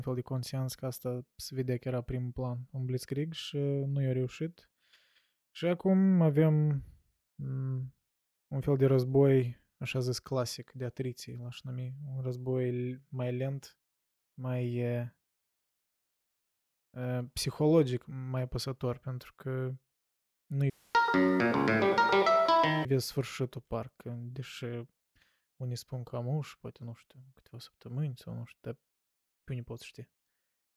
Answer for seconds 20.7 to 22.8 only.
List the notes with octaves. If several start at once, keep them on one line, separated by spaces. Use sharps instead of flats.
A#4
F#2
A#2
C#2
A2
G3
A#4
G3
E5
E4
D#3